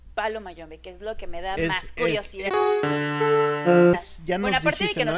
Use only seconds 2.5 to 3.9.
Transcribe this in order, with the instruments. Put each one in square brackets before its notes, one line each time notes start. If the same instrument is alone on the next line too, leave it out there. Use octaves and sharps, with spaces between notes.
[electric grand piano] F#4 G#4
D3
[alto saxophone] A4
F3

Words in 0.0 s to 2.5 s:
Palo Mayombe, que es lo que me da Es- más curiosidad.